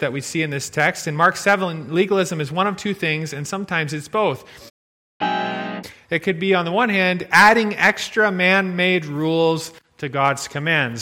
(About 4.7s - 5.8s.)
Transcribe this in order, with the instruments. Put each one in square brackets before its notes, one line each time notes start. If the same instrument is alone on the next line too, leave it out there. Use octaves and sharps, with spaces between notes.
[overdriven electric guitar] F#3 B3 [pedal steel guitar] G#3 D#4 E5 [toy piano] D4 [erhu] G5